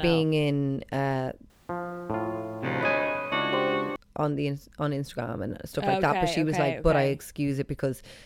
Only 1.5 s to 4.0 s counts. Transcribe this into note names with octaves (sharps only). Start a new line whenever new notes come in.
F3
A2 F4
D2 C3 D#3 F3
B4 C#5 D#5 G#5
C#2 D4 E4 F#4
D4 G4 C5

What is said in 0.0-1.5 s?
being in uh